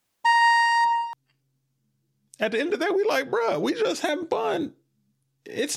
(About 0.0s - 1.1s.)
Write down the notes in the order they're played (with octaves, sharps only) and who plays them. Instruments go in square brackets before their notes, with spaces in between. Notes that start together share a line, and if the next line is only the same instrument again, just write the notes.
[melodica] A#5